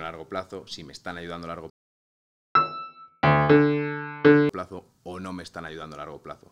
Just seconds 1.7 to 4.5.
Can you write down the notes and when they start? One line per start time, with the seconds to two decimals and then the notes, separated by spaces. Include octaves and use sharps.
2.55 E6
3.23 D2
3.49 D3
4.25 D3